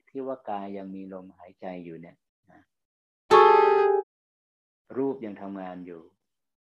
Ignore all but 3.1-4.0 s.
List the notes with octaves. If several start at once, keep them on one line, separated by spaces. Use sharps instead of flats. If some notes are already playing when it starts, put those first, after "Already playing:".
G3 F#4 G#4 A4 C#6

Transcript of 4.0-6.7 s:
รูปยังทำงานอยู่